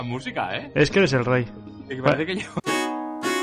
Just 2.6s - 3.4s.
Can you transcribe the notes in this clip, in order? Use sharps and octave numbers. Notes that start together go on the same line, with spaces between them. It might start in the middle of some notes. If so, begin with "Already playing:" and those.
B3 D#4 F#4 G#4 C#5
C#4 F4 F#4 G#4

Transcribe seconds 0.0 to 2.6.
música, ¿eh? Es que eres el rey. Es que parece que llevo